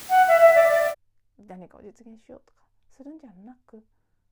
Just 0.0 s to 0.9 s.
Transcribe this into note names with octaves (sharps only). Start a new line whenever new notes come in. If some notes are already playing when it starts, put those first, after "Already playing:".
F#5
E5
E5
D5
D5